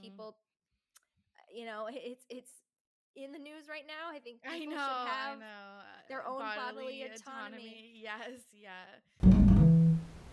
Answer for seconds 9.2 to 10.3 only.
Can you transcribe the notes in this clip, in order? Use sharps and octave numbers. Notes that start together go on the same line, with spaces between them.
F#3
G#3
D4
G#3
E3